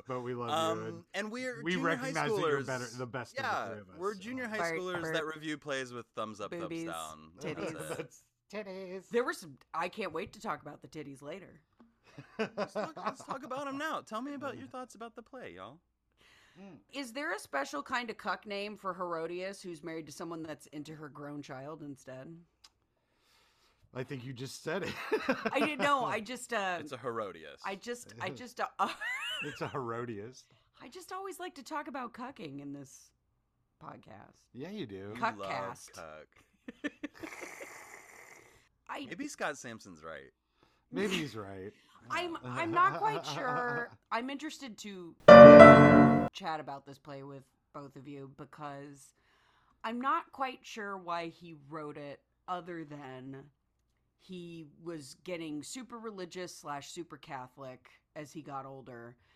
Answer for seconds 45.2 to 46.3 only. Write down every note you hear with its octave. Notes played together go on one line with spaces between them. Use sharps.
F#1 D5
D3
F#1 E5
D3
F#1